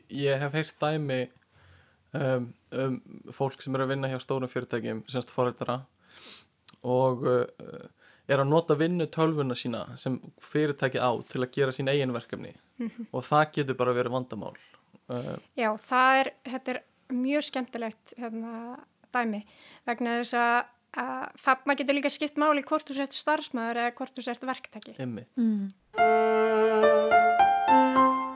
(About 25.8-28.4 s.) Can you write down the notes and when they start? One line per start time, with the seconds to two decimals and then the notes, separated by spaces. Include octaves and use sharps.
25.98 A3 F5
26.83 D5
27.11 F5
27.39 G5
27.68 C4 A5
27.96 C6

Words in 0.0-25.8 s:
ég hef heyrt dæmi um, um fólk sem eru að vinna hjá stórum fyrirtækjum semst fóreldara og uh, er að nota vinnu tölvuna sína sem fyrirtæki á til að gera sín eigin verkefni. Og það getur bara verið vandamál. Uh, Já, það er, er mjög skemmtilegt hérna, dæmi vegna þess að, að þarna getur líka skipt máli hvort þú sért starfsmæður eða hvort þú sért verktaki. Emmi Mm.